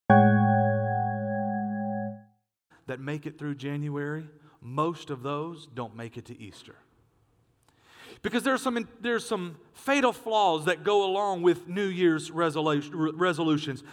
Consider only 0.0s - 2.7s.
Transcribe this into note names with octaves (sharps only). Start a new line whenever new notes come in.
A2 G#3 C#5 F#5 G5 G#6